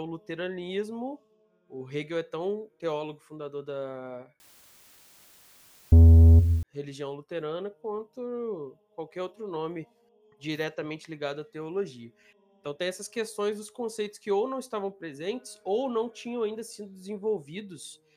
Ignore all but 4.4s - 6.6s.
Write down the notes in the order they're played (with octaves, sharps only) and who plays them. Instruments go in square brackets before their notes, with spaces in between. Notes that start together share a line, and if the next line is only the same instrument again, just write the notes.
[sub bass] E2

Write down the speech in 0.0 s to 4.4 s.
luteranismo, o Hegel é tão teólogo fundador da